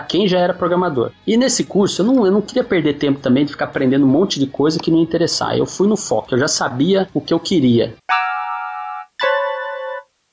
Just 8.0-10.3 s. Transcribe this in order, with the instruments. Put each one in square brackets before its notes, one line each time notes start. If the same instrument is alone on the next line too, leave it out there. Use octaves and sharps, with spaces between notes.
[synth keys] F#5 G#5 A#5 D6 E6 F6
C5 C#5 A5 B5 F#6 A6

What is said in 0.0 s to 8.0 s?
quem já era programador. E nesse curso eu não, eu não queria perder tempo também de ficar aprendendo um monte de coisa que não interessar. Eu fui no foco, eu já sabia o que eu queria.